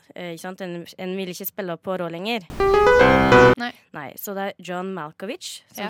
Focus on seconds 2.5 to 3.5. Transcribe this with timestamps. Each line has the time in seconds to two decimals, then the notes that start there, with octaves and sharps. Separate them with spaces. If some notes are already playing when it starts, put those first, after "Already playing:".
2.60 G4
2.74 G#4
2.87 B4
2.99 C2 C5
3.32 B2 B4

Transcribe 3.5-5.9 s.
Nei. Så det er John Malkovich som Ja.